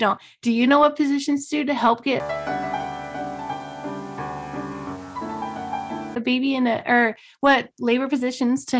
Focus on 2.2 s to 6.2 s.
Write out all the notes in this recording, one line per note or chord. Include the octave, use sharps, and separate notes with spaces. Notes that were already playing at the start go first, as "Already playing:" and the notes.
Already playing: D2 D5
E5
C#3 G3 D4 F#5
E5
G5
D2 F#5
C#3 G3 D4 F#5
A5
D2 G5
C#3 G3 D4
D2
C#3 G3 D4
F#2
B5
D3 A3 E4
A5
G5
F#2 F#5
G5
D3 A3 E4 A5